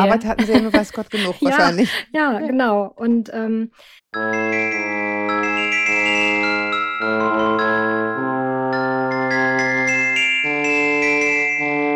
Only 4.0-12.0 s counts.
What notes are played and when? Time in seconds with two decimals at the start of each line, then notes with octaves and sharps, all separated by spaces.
4.14 A2 E6 G#6
4.33 C7 E7
4.52 B6 D7
4.71 G#2 B6 D7
5.29 E6 G#6
5.43 C7 E7
5.57 D7 F7
5.72 B6 D7
5.86 G#2 C7 E7
6.06 F7
6.15 C7 E7
6.43 F6
6.73 E6
7.01 A2 F6
7.20 C6
7.30 A2
7.39 C6
7.59 A2 E6 G#6
8.17 C3
8.73 F6 A6
9.11 A6 C7
9.31 G#6 B6
9.59 A6 C7
9.87 C7 E7
10.16 D7 F7
10.45 D3
10.64 C7 E7
11.02 B6 D7
11.21 C7 E7
11.60 D3